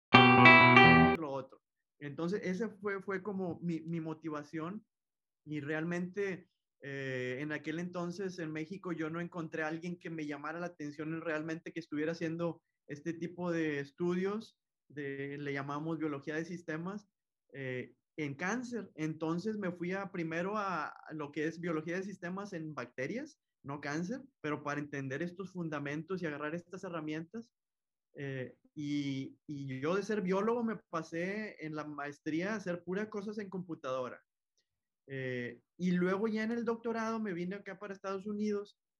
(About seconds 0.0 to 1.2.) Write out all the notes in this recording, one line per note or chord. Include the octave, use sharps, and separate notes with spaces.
B2 G4
B2
E4
B2
G4
E2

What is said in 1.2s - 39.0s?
lo otro. Entonces, esa fue, fue como mi, mi motivación y realmente eh, en aquel entonces en México yo no encontré a alguien que me llamara la atención realmente que estuviera haciendo este tipo de estudios, de, le llamamos biología de sistemas, eh, en cáncer. Entonces me fui a, primero a lo que es biología de sistemas en bacterias, no cáncer, pero para entender estos fundamentos y agarrar estas herramientas eh, y, y, yo de ser biólogo me pasé en la maestría a hacer puras cosas en computadora. Eh, y luego ya en el doctorado me vine acá para Estados Unidos